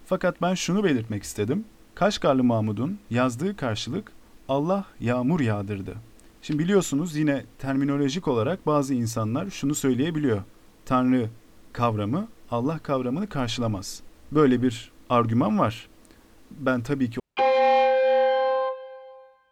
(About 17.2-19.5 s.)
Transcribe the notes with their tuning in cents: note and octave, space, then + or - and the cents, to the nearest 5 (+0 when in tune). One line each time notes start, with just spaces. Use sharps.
C5 +0 G5 +40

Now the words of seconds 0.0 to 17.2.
fakat ben şunu belirtmek istedim. Kaşgarlı Mahmud'un yazdığı karşılık Allah yağmur yağdırdı. Şimdi biliyorsunuz yine terminolojik olarak bazı insanlar şunu söyleyebiliyor. Tanrı kavramı Allah kavramını karşılamaz. Böyle bir argüman var. Ben tabii ki